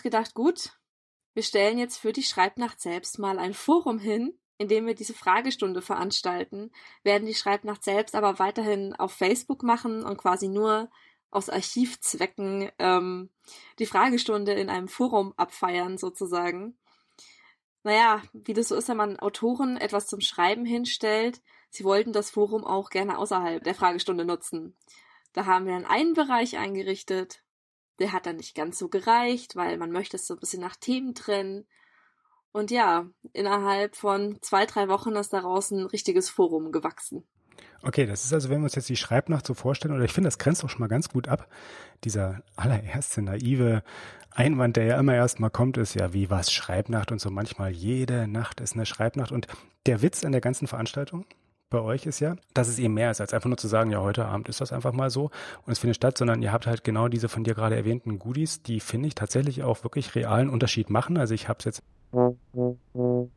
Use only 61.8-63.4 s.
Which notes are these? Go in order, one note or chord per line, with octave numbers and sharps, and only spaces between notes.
B2
B2
B2